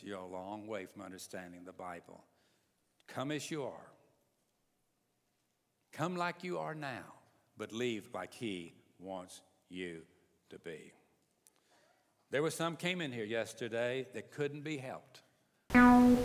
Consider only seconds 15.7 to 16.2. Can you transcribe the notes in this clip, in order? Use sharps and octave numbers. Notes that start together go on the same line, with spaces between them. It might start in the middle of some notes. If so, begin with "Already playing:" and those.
B3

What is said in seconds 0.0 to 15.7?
you're a long way from understanding the Bible. Come as you are. Come like you are now, but leave like He wants you to be. There were some came in here yesterday that couldn't be helped